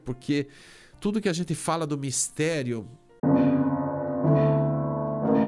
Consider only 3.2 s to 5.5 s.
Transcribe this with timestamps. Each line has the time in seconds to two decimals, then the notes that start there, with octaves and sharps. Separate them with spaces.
3.23 G1 F2 C#3
4.23 D2 D3 A3 E4
5.22 A1 A2 E3 A#3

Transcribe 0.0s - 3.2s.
Porque tudo que a gente fala do mistério